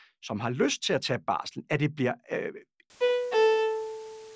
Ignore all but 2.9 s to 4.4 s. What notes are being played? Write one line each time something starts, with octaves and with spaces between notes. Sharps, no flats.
B4
A4